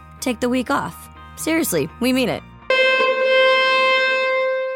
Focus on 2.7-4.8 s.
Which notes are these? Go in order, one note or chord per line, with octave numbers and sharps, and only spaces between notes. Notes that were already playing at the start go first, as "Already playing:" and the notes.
Already playing: C5
C5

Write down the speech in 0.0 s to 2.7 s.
Take the week off. Seriously, we mean it.